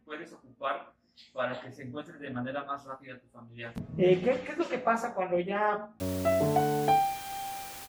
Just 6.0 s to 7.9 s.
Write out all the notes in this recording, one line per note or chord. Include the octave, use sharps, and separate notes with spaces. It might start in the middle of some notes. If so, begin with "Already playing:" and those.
Already playing: F#2
E5
D3 A3
F#5
G5